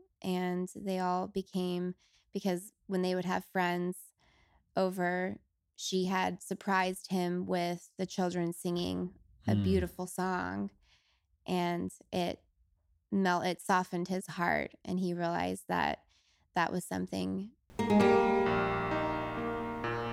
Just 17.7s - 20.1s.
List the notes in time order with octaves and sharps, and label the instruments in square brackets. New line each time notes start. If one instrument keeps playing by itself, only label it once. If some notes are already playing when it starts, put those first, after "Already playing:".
[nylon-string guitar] A#3
G#3
[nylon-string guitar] G3 [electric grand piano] A#3
[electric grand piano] A#1
D#4
A#3
A#2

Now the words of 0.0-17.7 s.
and they all became because when they would have friends over she had surprised him with the children singing a Mm. beautiful song and it melt it softened his heart and he realized that that was something